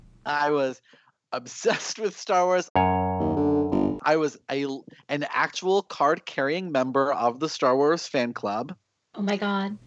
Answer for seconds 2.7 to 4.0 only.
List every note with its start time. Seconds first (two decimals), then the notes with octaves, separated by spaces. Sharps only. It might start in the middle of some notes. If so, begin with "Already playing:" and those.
2.76 F#2 C#5
3.20 D#2
3.36 D3
3.71 G1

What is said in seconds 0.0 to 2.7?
I was obsessed with Star Wars.